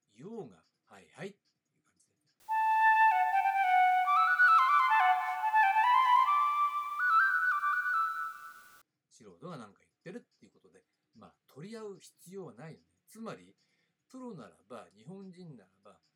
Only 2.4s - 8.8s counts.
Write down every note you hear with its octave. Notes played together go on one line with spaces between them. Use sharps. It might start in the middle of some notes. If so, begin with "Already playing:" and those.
A5
F#5
G5
G5
G5
F#5
D6
E6
F#6
F#6
E6
C6
D6
C6
A5
F#5
A5
A5
G5
A5
B5
C6
B5
C6
D6
D6
F#6
E6
G6
F#6
F#6
D6
D6
F#6
F#6
E6